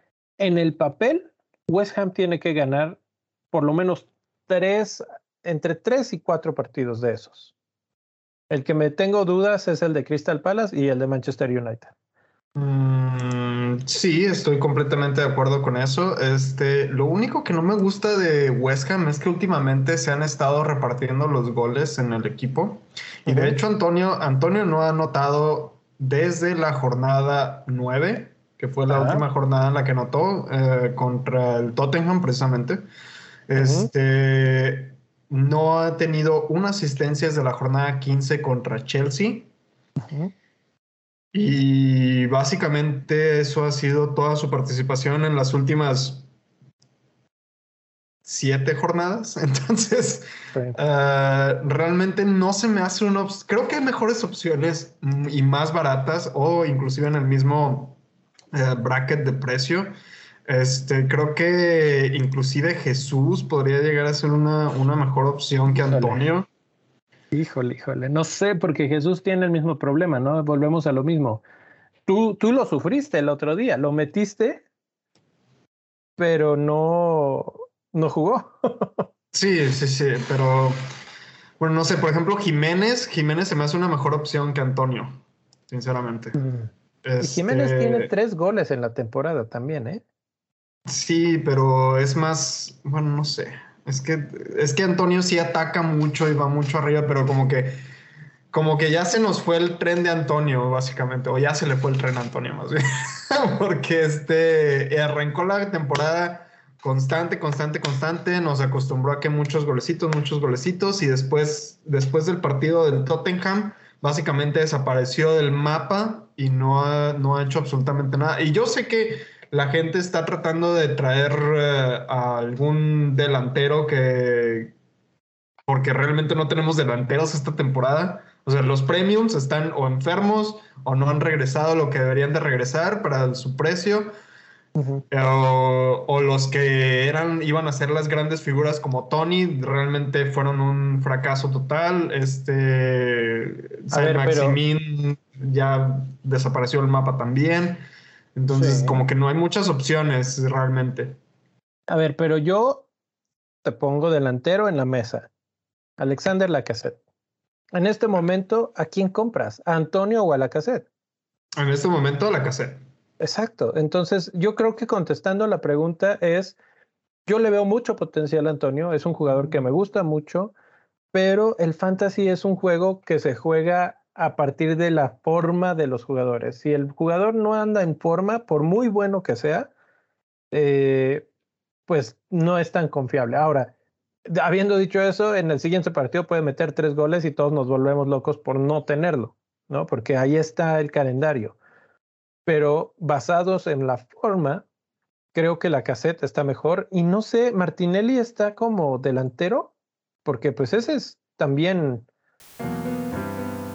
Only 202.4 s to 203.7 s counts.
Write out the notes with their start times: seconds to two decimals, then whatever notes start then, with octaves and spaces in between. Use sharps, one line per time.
202.60 E2 B2 F#3 A#3
202.85 B3
203.12 G2 E3 G3 C4
203.38 B3